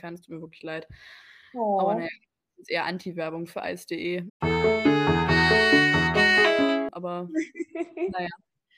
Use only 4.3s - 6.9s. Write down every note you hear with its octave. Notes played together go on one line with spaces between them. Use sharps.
E2 A4
A3
D3 G#4
E2
E2 F#4
A3
D3
E2
G#3 F#4
G#4
E4
C#4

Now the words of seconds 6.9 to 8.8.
aber naja.